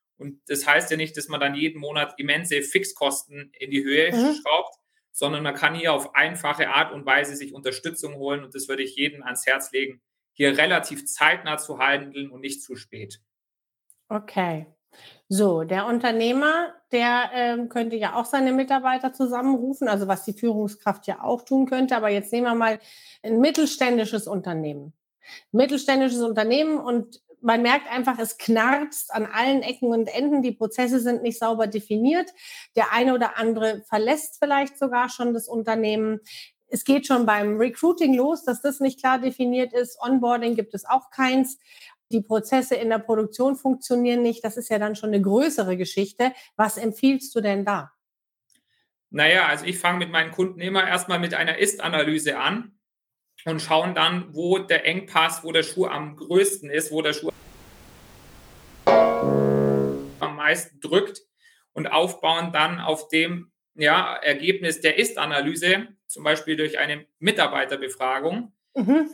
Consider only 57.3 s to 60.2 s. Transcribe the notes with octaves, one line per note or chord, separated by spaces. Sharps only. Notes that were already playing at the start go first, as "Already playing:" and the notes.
E3 A#3 E4 C#5
C#2